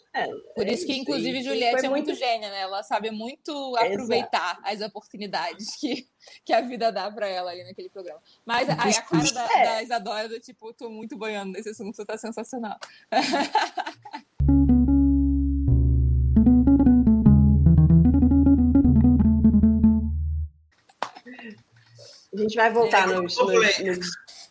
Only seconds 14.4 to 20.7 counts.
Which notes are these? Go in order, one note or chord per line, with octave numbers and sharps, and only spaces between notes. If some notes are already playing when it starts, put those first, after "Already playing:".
Already playing: C#2 C#3
C#4
B3
C#4
C#2 B2
A3
B3
C#4
C#4
B3
A3
D#2 C#3 G#3
E3
D#3
E3
B3
C#4
B3
C#4
C#4
B3
C#4
D#2 C#3 B3
A3
B3
G#3
A3
A3
G#3
A3
A3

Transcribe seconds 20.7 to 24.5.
A gente vai voltar nos, nos, nos,